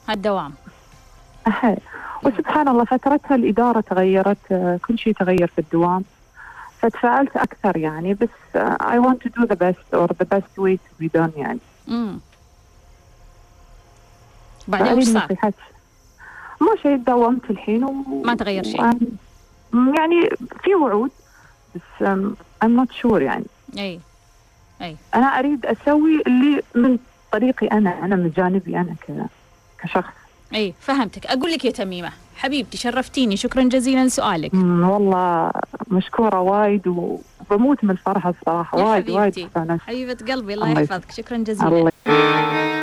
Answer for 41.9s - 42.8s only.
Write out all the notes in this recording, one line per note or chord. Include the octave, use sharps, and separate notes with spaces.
D3 D#3
D#4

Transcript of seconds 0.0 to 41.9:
هالدوام. أحي. وسبحان الله فترتها الإدارة تغيرت كل شيء تغير في الدوام. فتفاعلت أكثر يعني بس I want to do the best or the best way to be done يعني. امم بعدين وش صار؟ ما شيء داومت الحين و... ما تغير شيء. يعني في وعود بس I'm not sure يعني. أي أي. أنا أريد أسوي اللي من طريقي أنا أنا من جانبي أنا كشخص. اي فهمتك. أقول لك يا تميمة حبيبتي شرفتيني. شكرا جزيلا لسؤالك والله مشكورة وايد وبموت من الفرحة الصراحة. وايد وايد حبيبة قلبي الله يحفظك. شكرا جزيلا. الله